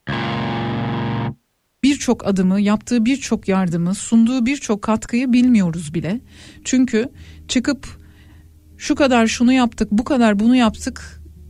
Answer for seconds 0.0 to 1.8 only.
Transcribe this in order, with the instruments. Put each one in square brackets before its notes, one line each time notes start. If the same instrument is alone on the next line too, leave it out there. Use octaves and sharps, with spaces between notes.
[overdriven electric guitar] C#2 A#2